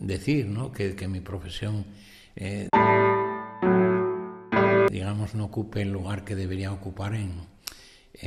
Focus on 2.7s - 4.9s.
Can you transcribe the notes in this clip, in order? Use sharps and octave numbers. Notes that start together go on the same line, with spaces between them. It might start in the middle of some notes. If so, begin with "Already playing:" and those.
A2 G3 A5
A2 F#3
A2 G3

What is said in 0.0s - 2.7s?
decir, ¿no? que, mi profesión, eh,